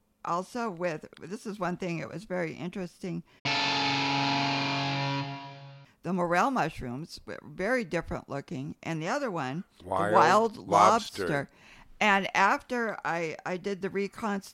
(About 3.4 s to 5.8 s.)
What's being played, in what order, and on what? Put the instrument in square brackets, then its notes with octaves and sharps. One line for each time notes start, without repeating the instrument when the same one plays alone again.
[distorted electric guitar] C#3 A4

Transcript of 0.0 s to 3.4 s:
also with this is one thing it was very interesting